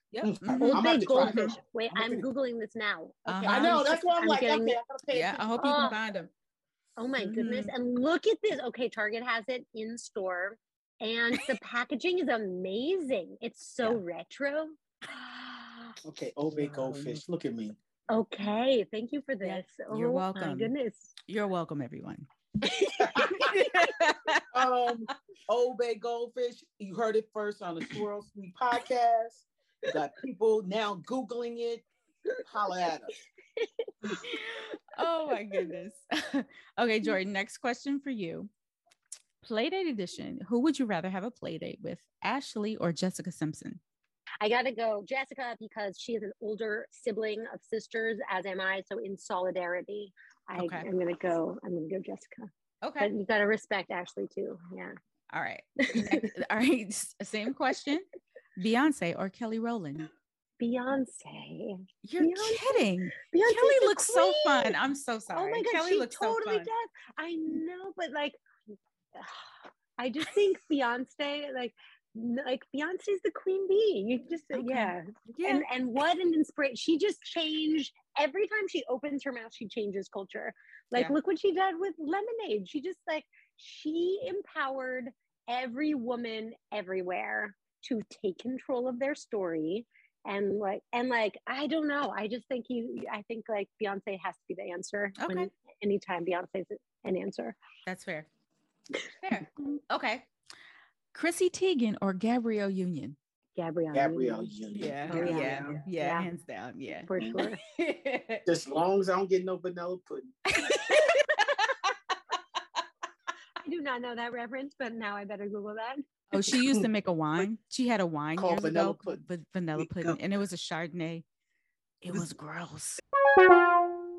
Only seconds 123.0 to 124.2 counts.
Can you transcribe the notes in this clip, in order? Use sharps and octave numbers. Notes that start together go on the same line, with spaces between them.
C#5
G#5
F#4
F4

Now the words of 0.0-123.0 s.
Yep. Mm. Mhm. Old I'm Bay about to try it. goldfish. Wait, I'm I'm googling this now. Uh-huh. I know. That's why I'm, I'm like, getting- okay, I gotta pay Yeah. I hope you Oh. can find them. Oh my goodness. Mhm. And look at this. Okay, Target has it in store. And the packaging is amazing. It's so retro. Okay, Old Bay goldfish. Look at me. Okay, thank you for this. Oh you're my welcome. goodness. You're welcome, everyone. um, Old Bay goldfish. You heard it first on the Swirl Suite podcast. You got people now Googling it. Holla at us. oh my goodness. okay, Jordan, next question for you. Playdate edition. Who would you rather have a playdate with, Ashley or Jessica Simpson? I gotta go Jessica because she is an older sibling of sisters, as am I. So in solidarity, I, Okay. I'm gonna go. I'm gonna go Jessica. Okay. But you gotta respect Ashley too. Yeah. All right. Next- all right. Same question. Beyonce or Kelly Rowland? Beyonce. You're Beyonce. kidding. Beyonce's Kelly looks so fun. I'm so sorry. Oh my god, Kelly she looks totally so fun. does. I know, but like, I just think Beyonce, like, like Beyonce's the queen bee. You just, Okay. yeah. Yeah. And and what an inspiration! She just changed every time she opens her mouth. She changes culture. Like, Yeah. look what she did with Lemonade. She just like she empowered every woman everywhere to take control of their story and like and like I don't know. I just think you. I think like Beyonce has to be the answer. when- Okay. anytime Beyonce's an answer. That's fair. Fair. Okay. Chrissy Teigen or Gabrielle Union? Gabrielle. Gabrielle Union. Oh, yeah. yeah. Yeah. Hands down. Yeah. For sure. Just as long as I don't get no vanilla pudding. I do not know that reference, but now I better Google that. oh, she used to make a wine. She had a wine Called years vanilla ago, pudding. but vanilla pudding, and it was a Chardonnay. It It was- was gross.